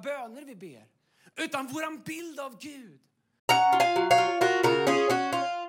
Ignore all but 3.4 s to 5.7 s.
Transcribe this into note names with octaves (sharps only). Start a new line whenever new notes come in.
C#4 F#5 A#5
F4
F5 G#5
F#3
C#5 F5
F4
F4 F#4 A#4
C#3 F#4 A#4
C#4 F4 G#4
C#4 F#4
F4